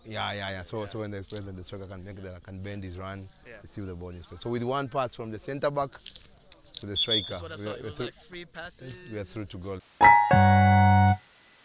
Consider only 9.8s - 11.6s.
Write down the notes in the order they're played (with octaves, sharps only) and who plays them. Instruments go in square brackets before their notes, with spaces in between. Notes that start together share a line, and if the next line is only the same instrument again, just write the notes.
[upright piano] G#5 A#5 B6
[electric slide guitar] G2 D#3 C#5 [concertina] F#5